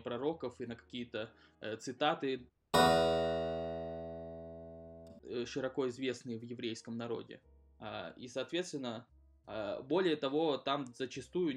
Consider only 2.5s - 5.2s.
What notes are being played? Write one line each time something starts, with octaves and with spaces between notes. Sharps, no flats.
E2 F#4 B4